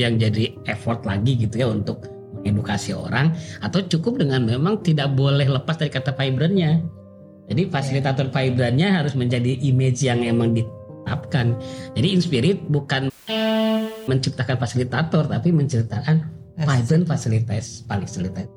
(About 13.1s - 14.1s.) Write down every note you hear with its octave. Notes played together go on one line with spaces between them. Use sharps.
A3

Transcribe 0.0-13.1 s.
yang jadi effort lagi gitu ya untuk mengedukasi orang atau cukup dengan memang tidak boleh lepas dari kata vibrantnya. Jadi fasilitator vibrantnya harus menjadi image yang emang ditetapkan. Jadi Inspirit bukan